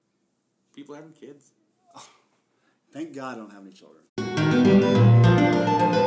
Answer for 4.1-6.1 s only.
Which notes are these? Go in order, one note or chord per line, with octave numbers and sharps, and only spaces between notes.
F#4
D#3
B3
G3
B4
A#2
F3
D4
A#4
A5
F3
B4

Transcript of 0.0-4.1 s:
people having kids, Thank God I don't have any children.